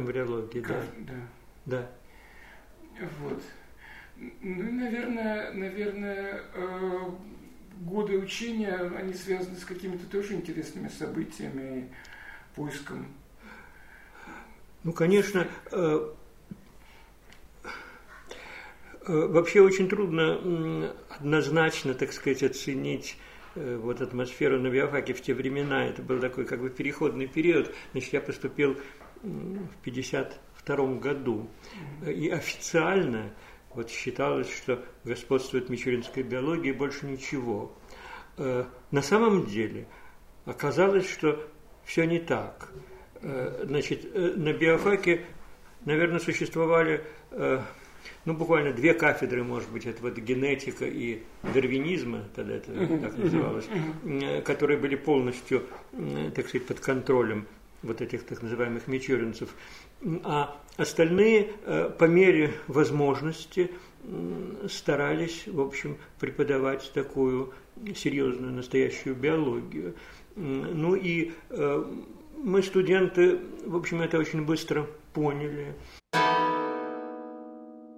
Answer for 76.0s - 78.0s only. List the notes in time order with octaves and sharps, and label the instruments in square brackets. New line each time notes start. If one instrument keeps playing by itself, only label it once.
[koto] A#3 B3 D#4 E4 G4 A4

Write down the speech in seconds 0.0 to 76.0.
эмбриологии, Каф... да. Да. Да. Вот. Ну, наверное, наверное, э, годы учения, они связаны с какими-то тоже интересными событиями и поиском. Ну, конечно, э, э, вообще очень трудно однозначно, так сказать, оценить вот атмосферу на биофаке в те времена. Это был такой как бы переходный период. Значит, я поступил в 52 году. И официально вот считалось, что господствует мичуринская биология и больше ничего. Э, на самом деле оказалось, что все не так. Э, значит, э, на биофаке, наверное, существовали ну, буквально две кафедры, может быть, это вот генетика и дарвинизма, тогда это так называлось, которые были полностью, так сказать, под контролем вот этих так называемых мичуринцев а остальные э, по мере возможности старались, в общем, преподавать такую серьезную настоящую биологию. Ну и э, мы, студенты, в общем, это очень быстро поняли.